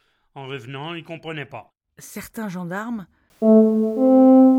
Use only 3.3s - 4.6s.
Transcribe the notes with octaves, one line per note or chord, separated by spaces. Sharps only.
A3
C4